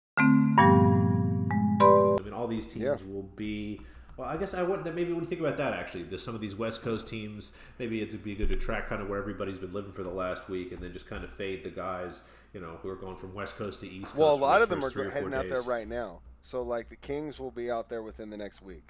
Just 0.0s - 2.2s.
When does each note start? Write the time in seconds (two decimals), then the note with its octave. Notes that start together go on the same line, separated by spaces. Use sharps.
0.17 D3 A3 C4
0.58 G2 A#2 F3 G3 B3 G4
1.51 G#3
1.80 G4 B4 D5 B5 C6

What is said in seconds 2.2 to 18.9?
I mean, all these teams yeah. will be. Well, I guess I wouldn't. Maybe when you think about that, actually, there's some of these West Coast teams. Maybe it'd be good to track kind of where everybody's been living for the last week, and then just kind of fade the guys, you know, who are going from West Coast to East Coast. Well, a lot of them are heading out there right now. So, like the Kings will be out there within the next week.